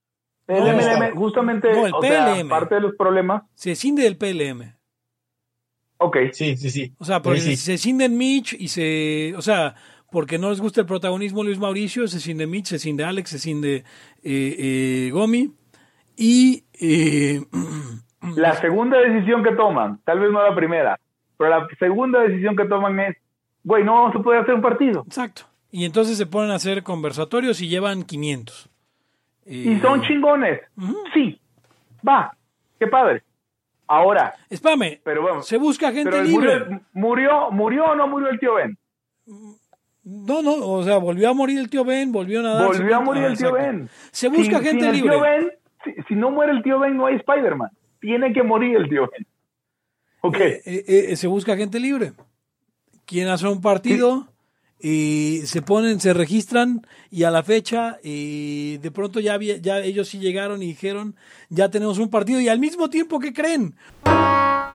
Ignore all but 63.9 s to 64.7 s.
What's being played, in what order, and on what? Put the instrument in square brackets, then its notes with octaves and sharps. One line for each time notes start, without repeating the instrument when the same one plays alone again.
[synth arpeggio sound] G2 E4 [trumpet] C#4 [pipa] D#4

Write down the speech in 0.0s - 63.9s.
El No, MLM, justamente, no, el o sea, PLM. parte de los problemas. Se escinde del PLM. Ok, Sí, sí, sí. O sea, porque Sí, sí. se escinden Mitch y se... O sea, porque no les gusta el protagonismo de Luis Mauricio, se escinde Mitch, se escinde Alex, se escinde eh, eh, Gomi. Y... eh, la segunda decisión que toman, tal vez no la primera, pero la segunda decisión que toman es, güey, no vamos a poder hacer un partido. Exacto. Y entonces se ponen a hacer conversatorios y llevan 500. Y Eh, son chingones. Ujú. Sí, va, qué padre. Ahora, Espérame, pero bueno, se busca gente pero libre. murió, murió, murió o no murió el tío Ben. No, no, o sea, volvió a morir el tío Ben, volvió a nadar. Volvió a morir Ah, el tío exacto. Ben. Se busca Sin- gente sin el libre. tío Ben, si, si no muere el tío Ben, no hay Spider-Man. Tiene que morir el tío Ben. Ok. Eh, eh, eh, se busca gente libre. Quieren hacer un partido y se ponen, se registran y a la fecha y de pronto ya, había- ya ellos sí llegaron y dijeron ya tenemos un partido y al mismo tiempo que creen